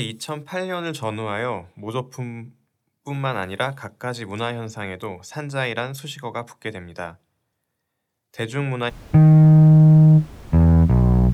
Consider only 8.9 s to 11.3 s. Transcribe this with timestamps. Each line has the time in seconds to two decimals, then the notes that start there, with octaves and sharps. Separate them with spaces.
9.14 D#3
10.53 E2
10.90 B1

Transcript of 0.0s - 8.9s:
2008년을 전후하여 모조품뿐만 아니라 갖가지 문화 현상에도 산자이란 수식어가 붙게 됩니다. 대중문화